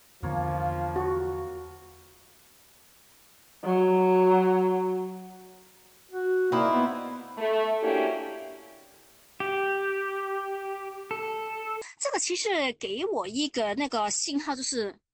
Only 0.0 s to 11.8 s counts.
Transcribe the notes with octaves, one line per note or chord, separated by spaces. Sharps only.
E2 D3 F3 A#3 F4 C#5
F#4
F#3
F#4
A#3 C4 D#4 E4
B3
A3
A#3 C#4 D4 E4 F#4 G4
G4
A4